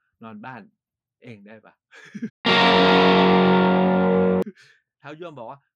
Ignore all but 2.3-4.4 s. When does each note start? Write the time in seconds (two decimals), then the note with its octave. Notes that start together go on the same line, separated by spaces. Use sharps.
2.46 F#3 A#3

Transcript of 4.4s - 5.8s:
เท้าย่วมบอกว่า